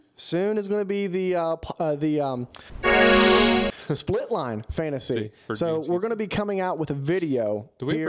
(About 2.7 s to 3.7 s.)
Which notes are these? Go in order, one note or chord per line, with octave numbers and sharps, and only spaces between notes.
G#3 A#3 F#4 C#5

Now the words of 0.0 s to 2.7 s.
Soon is going to be the uh, p- uh, the um,